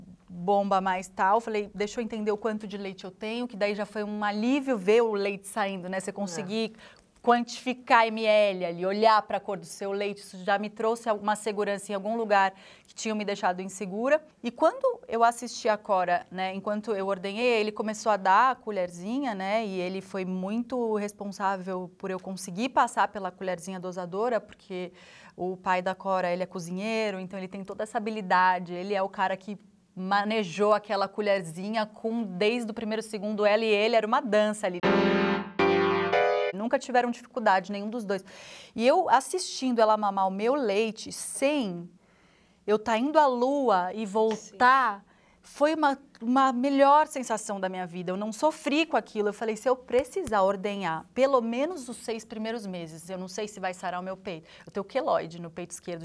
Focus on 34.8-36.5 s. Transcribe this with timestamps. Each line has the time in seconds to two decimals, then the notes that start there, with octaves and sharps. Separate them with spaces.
34.83 F2 F3 G3 G#3
35.59 G2 F3 G4 D6 D7
36.12 G#4 B4 D5 D#5 F5 F#5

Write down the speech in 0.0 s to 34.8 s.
bomba mais tal, falei, deixa eu entender o quanto de leite eu tenho, que daí já foi um alívio ver o leite saindo, né? Você conseguir quantificar ml ali, olhar para a cor do seu leite, isso já me trouxe alguma segurança em algum lugar que tinham me deixado insegura. E quando eu assisti a Cora, né, enquanto eu ordenhei, ele começou a dar a colherzinha, né, e ele foi muito responsável por eu conseguir passar pela colherzinha dosadora, porque o pai da Cora, ele é cozinheiro, então ele tem toda essa habilidade, ele é o cara que manejou aquela colherzinha com desde o primeiro segundo ela e ele era uma dança ali,